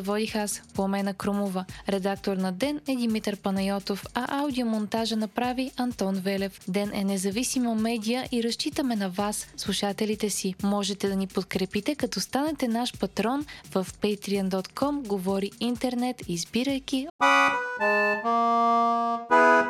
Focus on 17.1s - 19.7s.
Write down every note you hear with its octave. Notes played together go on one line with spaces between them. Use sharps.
C#4 F#5 B5 D6 D#6
B4
G#3 A5
A#3
B3 E4 G#4 B4